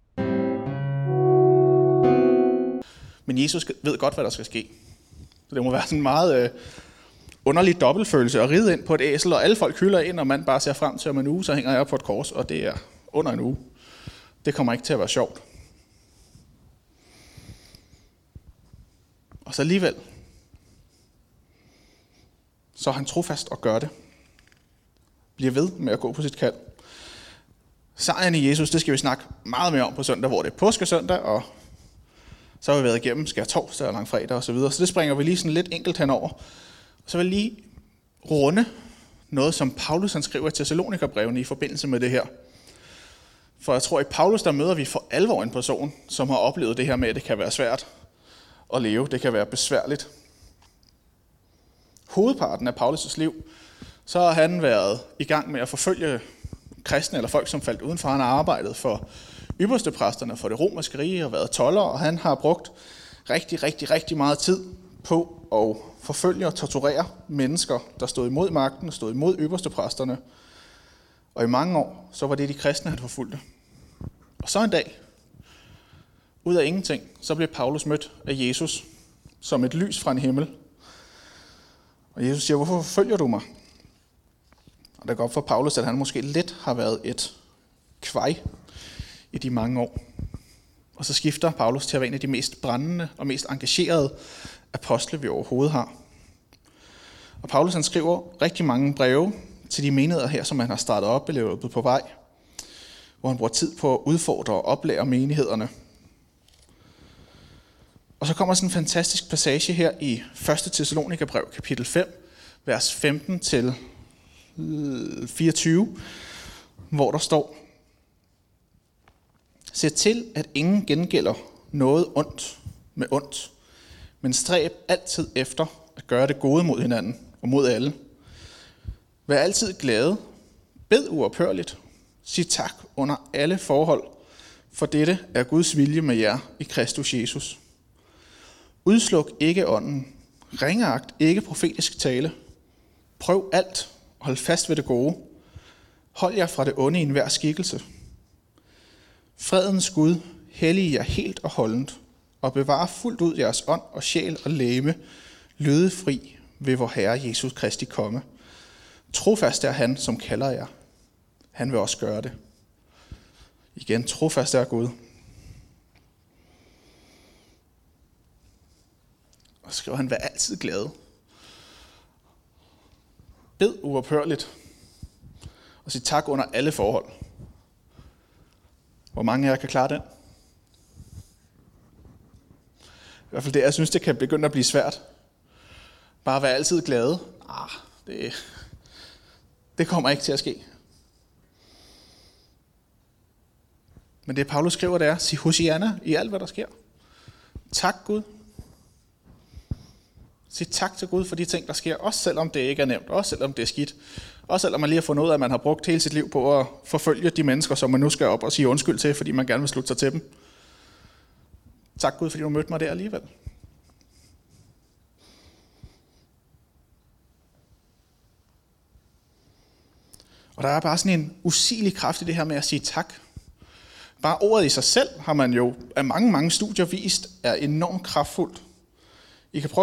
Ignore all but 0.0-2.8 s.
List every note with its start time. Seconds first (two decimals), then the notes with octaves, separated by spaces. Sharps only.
0.18 A2 G3 C4
0.66 C#3
1.06 E3 F#4
2.03 B3 C4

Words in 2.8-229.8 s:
Men Jesus ved godt, hvad der skal ske. Så det må være sådan en meget øh, underlig dobbeltfølelse at ride ind på et æsel, og alle folk hylder ind, og man bare ser frem til om en uge, så hænger jeg op på et kors, og det er under en uge. Det kommer ikke til at være sjovt. Og så alligevel, så er han trofast og gør det bliver ved med at gå på sit kald. Sejren i Jesus, det skal vi snakke meget mere om på søndag, hvor det er påskesøndag, og så har vi været igennem skær torsdag og langfredag osv., så, videre. så det springer vi lige sådan lidt enkelt henover. Så vil jeg lige runde noget, som Paulus han skriver til Thessalonikerbrevene i forbindelse med det her. For jeg tror, at i Paulus der møder vi for alvor en person, som har oplevet det her med, at det kan være svært at leve. Det kan være besværligt. Hovedparten af Paulus' liv, så har han været i gang med at forfølge kristne eller folk, som faldt udenfor. Han har arbejdet for ypperste præsterne for det romerske rige og været toller, og han har brugt rigtig, rigtig, rigtig meget tid på at forfølge og torturere mennesker, der stod imod magten og stod imod ypperste præsterne. Og i mange år, så var det de kristne, han forfulgte. Og så en dag, ud af ingenting, så blev Paulus mødt af Jesus som et lys fra en himmel. Og Jesus siger, hvorfor forfølger du mig? Og det går op for Paulus, at han måske lidt har været et kvej i de mange år. Og så skifter Paulus til at være en af de mest brændende og mest engagerede apostle, vi overhovedet har. Og Paulus han skriver rigtig mange breve til de menigheder her, som han har startet op eller løbet på vej, hvor han bruger tid på at udfordre og oplære menighederne. Og så kommer sådan en fantastisk passage her i 1. Thessalonikerbrev, kapitel 5, vers 15 til Øh, 24, hvor der står, Se til, at ingen gengælder noget ondt med ondt, men stræb altid efter at gøre det gode mod hinanden og mod alle. Vær altid glade, bed uophørligt, sig tak under alle forhold, for dette er Guds vilje med jer i Kristus Jesus. Udsluk ikke ånden, ringeagt ikke profetisk tale, prøv alt Hold fast ved det gode. Hold jer fra det onde i enhver skikkelse. Fredens Gud, hellig jer helt og holdent, og bevar fuldt ud jeres ånd og sjæl og læme, lydefri ved vor Herre Jesus Kristi komme. Trofast er han, som kalder jer. Han vil også gøre det. Igen, trofast er Gud. Og skriver han, vær altid glad. Bed uophørligt. Og sig tak under alle forhold. Hvor mange af jer kan klare den? I hvert fald det, jeg synes, det kan begynde at blive svært. Bare være altid glade. Ah, det, det kommer ikke til at ske. Men det Paulus skriver, det er, sig Hosianna i alt, hvad der sker. Tak Gud, sig tak til Gud for de ting, der sker, også selvom det ikke er nemt, også selvom det er skidt. Også selvom man lige har fundet ud af, at man har brugt hele sit liv på at forfølge de mennesker, som man nu skal op og sige undskyld til, fordi man gerne vil slutte sig til dem. Tak Gud, fordi du mødte mig der alligevel. Og der er bare sådan en usigelig kraft i det her med at sige tak. Bare ordet i sig selv har man jo af mange, mange studier vist er enormt kraftfuldt. I kan prøve